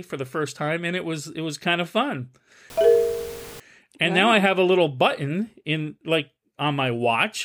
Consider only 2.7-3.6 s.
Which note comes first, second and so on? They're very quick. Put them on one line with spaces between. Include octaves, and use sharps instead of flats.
E5 G#4 A#4